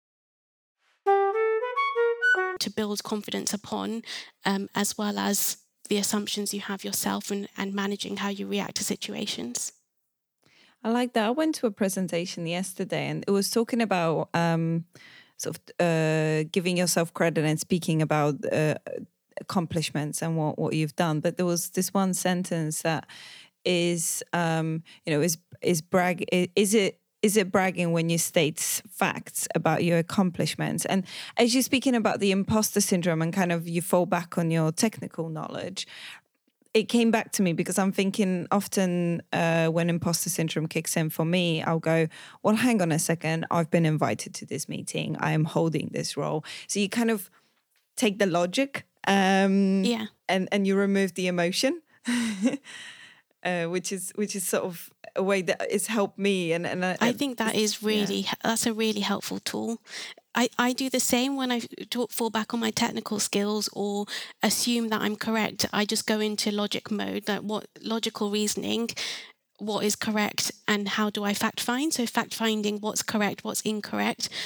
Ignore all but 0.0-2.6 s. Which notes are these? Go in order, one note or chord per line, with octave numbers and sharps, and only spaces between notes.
G4
A4
B4
C#6
A#4
F#6
F#4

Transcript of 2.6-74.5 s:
to build confidence upon, um, as well as the assumptions you have yourself and, and managing how you react to situations. I like that. I went to a presentation yesterday and it was talking about um, sort of uh, giving yourself credit and speaking about uh, accomplishments and what, what you've done. But there was this one sentence that is, um, you know, is is brag is it is it bragging when you state facts about your accomplishments? And as you're speaking about the imposter syndrome and kind of you fall back on your technical knowledge, it came back to me because I'm thinking often uh, when imposter syndrome kicks in for me, I'll go, well, hang on a second. I've been invited to this meeting. I am holding this role. So you kind of take the logic, um, yeah, and and you remove the emotion, uh, which is which is sort of a way that has helped me. And and I, I think that is really yeah. that's a really helpful tool. I, I do the same when I talk, fall back on my technical skills or assume that I'm correct. I just go into logic mode, that what logical reasoning, what is correct, and how do I fact find? So fact finding what's correct, what's incorrect,